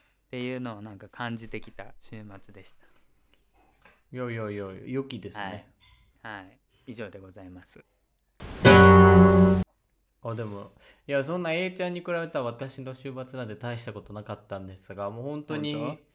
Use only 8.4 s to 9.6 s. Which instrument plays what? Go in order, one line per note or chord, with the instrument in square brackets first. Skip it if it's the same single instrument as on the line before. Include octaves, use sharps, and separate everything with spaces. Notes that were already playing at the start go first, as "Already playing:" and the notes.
[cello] F#2 [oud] F#3 G3 C#4